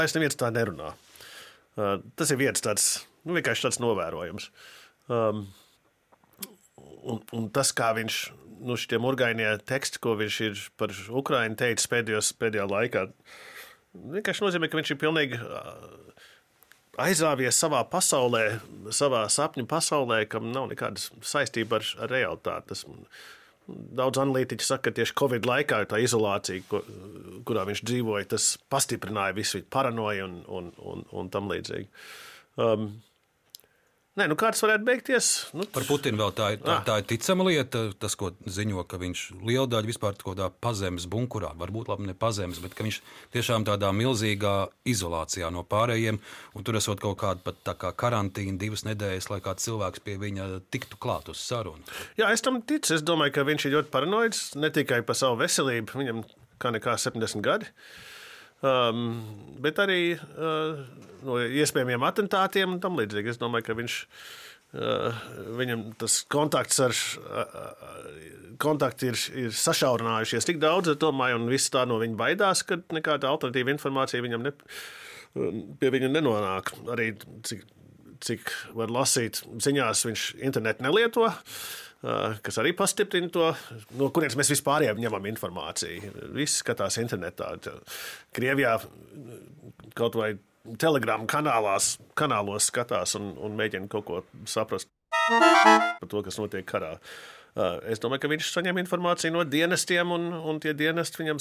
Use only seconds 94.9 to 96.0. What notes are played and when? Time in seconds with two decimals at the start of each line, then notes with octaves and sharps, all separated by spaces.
95.13 E5 A#5 D#6
95.29 A#3 A#5
95.41 E4 F4 E5 A5 F6
95.54 F5 G5 B5 C#6 D6
95.65 A3 E4 E5 G#5 A5 B5
95.80 F5